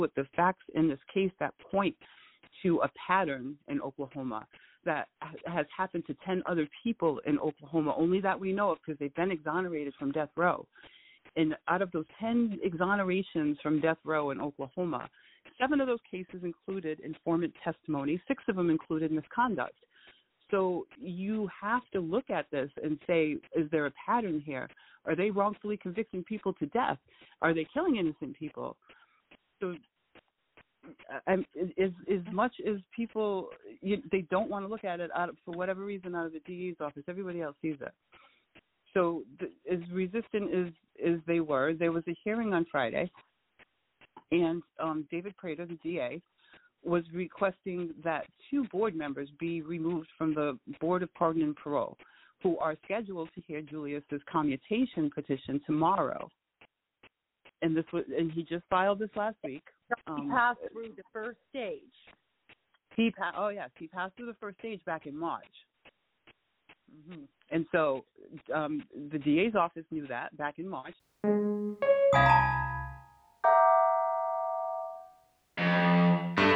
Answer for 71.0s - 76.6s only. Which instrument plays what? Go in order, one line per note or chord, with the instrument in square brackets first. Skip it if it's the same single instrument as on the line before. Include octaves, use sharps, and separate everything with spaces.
[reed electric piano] G#3
C#5
[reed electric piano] C2 B5 G#6 [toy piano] F5 G#5 D#6
[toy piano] A5 A#5
[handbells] E5 F#5 A#5 D6 G6
[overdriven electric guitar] F2
[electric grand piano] G2 [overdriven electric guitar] A3